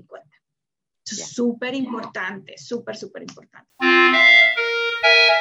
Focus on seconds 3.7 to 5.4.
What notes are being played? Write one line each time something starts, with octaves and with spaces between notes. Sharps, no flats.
C4 F4
E5 F5
A#4
A#4 E5 G#5